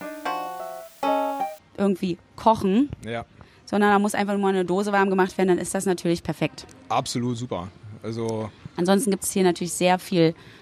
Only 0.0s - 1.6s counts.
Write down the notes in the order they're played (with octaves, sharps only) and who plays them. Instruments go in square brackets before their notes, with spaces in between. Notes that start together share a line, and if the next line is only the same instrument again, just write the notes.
[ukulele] D4 D#4 D#5
[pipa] F3 F#4
[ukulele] E5
[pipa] C#4 [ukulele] A4 D#5
[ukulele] D#5 G5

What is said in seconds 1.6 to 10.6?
irgendwie kochen. Ja sondern da muss einfach nur eine Dose warm gemacht werden, dann ist das natürlich perfekt. Absolut super. Also Ansonsten gibt es hier natürlich sehr viel